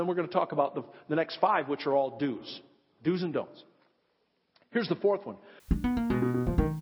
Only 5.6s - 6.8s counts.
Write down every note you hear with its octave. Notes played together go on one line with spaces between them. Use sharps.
D4
B3
A#3
B2 G#3
B2
B2
F3 A#3
D#3 D4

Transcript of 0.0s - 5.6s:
Then we're going to talk about the, the next five, which are all do's. Do's and don'ts. Here's the fourth one.